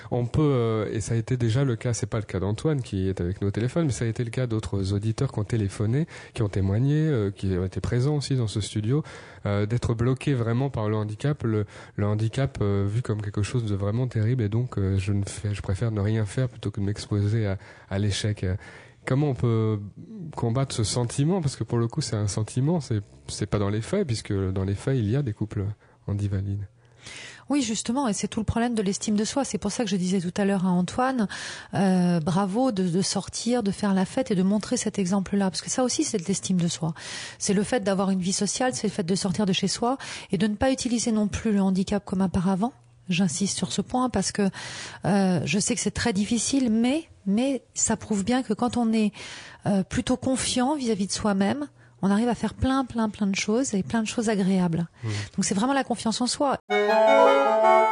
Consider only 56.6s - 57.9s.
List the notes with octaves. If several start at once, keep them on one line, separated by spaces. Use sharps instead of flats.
G#3 F#5
A3 G#5
C#4 F#5
B4
G#4 A4
A3 G#4
F#4 A4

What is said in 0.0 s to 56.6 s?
On peut, euh, et ça a été déjà le cas, c'est pas le cas d'Antoine qui est avec nous au téléphone, mais ça a été le cas d'autres auditeurs qui ont téléphoné, qui ont témoigné, euh, qui ont été présents aussi dans ce studio, euh, d'être bloqués vraiment par le handicap, le, le handicap vu comme quelque chose de vraiment terrible, et donc je ne fais, je préfère ne rien faire plutôt que de m'exposer à, à l'échec. Comment on peut combattre ce sentiment? Parce que pour le coup, c'est un sentiment, c'est c'est pas dans les faits, puisque dans les faits, il y a des couples handivalides. Oui, justement, et c'est tout le problème de l'estime de soi. C'est pour ça que je disais tout à l'heure à Antoine, euh, bravo de, sortir, de faire la fête et de montrer cet exemple-là, parce que ça aussi, c'est de l'estime de soi. C'est le fait d'avoir une vie sociale, c'est le fait de sortir de chez soi et de ne pas utiliser non plus le handicap comme auparavant. J'insiste sur ce point parce que euh, je sais que c'est très difficile, mais mais ça prouve bien que quand on est euh, plutôt confiant vis-à-vis de soi-même, on arrive à faire plein, plein, plein de choses et plein de choses agréables. Donc c'est vraiment la confiance en soi.